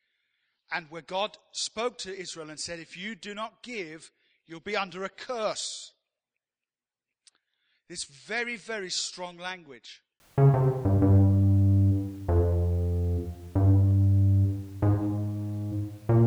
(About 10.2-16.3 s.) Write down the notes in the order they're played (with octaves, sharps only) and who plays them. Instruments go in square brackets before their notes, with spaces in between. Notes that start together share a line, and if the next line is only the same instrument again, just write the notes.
[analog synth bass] C#3
C3
G2
G2
F2
G2
G#2
A#2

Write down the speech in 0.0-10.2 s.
and where God spoke to Israel and said, if you do not give, you'll be under a curse. This very, very strong language